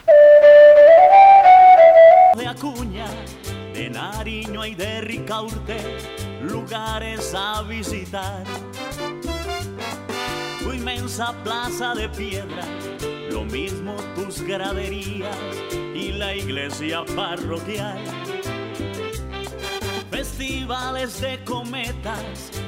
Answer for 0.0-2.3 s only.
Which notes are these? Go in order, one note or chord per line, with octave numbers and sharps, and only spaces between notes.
E5
D5
D5
D5
E5
F#5
G5
F#5
E5
E5
F#5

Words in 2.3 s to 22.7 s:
de Acuña, de Nariño y de Ricaurte, lugares a visitar. Tu inmensa plaza de piedra, lo mismo tus graderías y la iglesia parroquial. Festivales de cometas